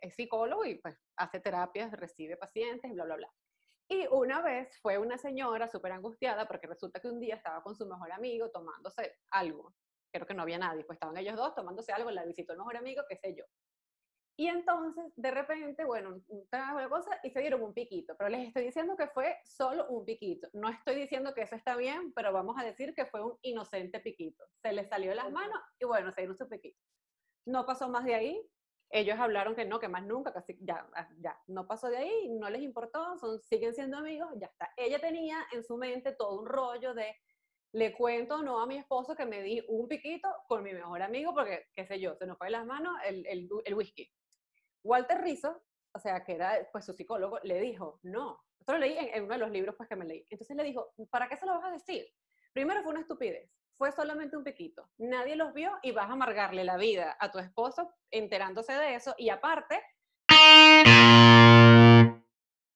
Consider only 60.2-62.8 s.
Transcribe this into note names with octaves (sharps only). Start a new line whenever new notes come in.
D#4
A#2